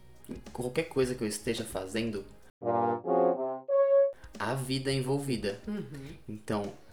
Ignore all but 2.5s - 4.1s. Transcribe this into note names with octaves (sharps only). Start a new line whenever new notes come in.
G2 A#2
F3 C4 C#4 F#4 G#4
C3
C#5